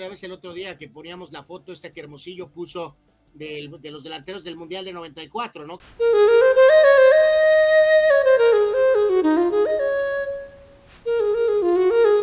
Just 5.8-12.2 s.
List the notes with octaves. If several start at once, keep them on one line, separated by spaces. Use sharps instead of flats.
A#4
G#4
A#4
C5
C5
D#5
C#5
C5
D#5
C#5
C5
A#4
G#4
C5
G#4
F#4
D#4
F4
G#4
D#5
C#5
A#4
G#4
A#4
G#4
F4
F#4
A#4
G#4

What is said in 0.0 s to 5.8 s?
La vez el otro día que poníamos la foto esta que Hermosillo puso de los delanteros del Mundial de 94, ¿no?